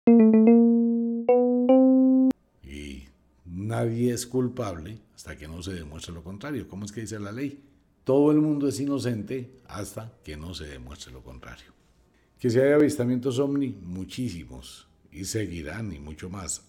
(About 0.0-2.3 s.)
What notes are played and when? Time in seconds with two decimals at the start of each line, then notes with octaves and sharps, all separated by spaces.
0.07 A#3
0.20 A3
0.33 A3
0.47 A#3
1.29 B3
1.69 C4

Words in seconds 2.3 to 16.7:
y nadie es culpable hasta que no se demuestre lo contrario. ¿Cómo es que dice la ley? Todo el mundo es inocente hasta que no se demuestre lo contrario. Que si hay avistamientos ovni, muchísimos, y seguirán y mucho más.